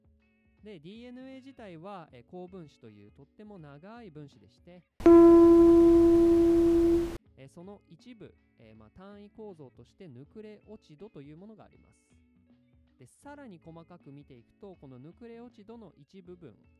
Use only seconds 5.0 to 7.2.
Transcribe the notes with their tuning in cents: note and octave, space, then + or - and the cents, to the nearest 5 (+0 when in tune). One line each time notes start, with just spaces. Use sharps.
E4 +40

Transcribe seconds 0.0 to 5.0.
で DNA 自体は、え高分子というとっても長い分子でして、